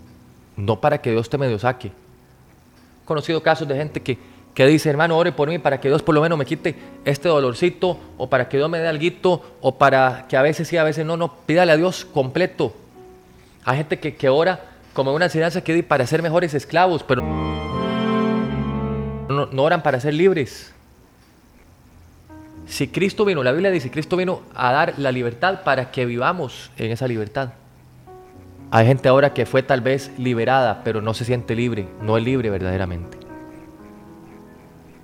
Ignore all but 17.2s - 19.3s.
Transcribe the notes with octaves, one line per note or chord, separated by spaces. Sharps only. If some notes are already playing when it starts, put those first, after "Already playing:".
Already playing: D#2 D#3 A3
C6
C3 F#3 A3 C4
C#2 C#3 A3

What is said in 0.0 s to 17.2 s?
no para que Dios te medio saque. He conocido casos de gente que, que dice, hermano, ore por mí para que Dios por lo menos me quite este dolorcito, o para que Dios me dé algo, o para que a veces sí, a veces no, no, pídale a Dios completo. Hay gente que, que ora como una enseñanza que dice para ser mejores esclavos, pero